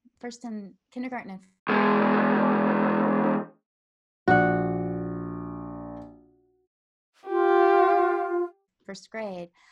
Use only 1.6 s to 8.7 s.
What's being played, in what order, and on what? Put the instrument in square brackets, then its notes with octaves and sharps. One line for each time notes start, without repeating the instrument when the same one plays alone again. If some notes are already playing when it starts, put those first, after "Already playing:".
[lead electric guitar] E2 G#3
[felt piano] A#1 D5 [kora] F#4 F#5
[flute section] F4 [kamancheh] G4